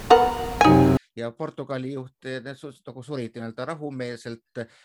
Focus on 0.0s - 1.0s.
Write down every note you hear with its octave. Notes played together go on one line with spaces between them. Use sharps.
B3 A#4 F#5
F#2 C3 F#3 D#4 G#5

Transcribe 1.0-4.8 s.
ja Portugali juht nagu surid nii-öelda rahumeelselt.